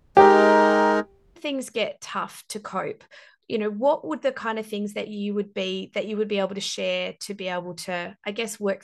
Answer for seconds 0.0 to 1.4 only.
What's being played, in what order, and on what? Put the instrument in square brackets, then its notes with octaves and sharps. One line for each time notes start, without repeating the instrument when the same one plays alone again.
[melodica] G#3 D#4 A#4 [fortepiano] G4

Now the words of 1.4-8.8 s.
things get tough to cope, you know what would the kind of things that you would be that you would be able to share to be able to i guess work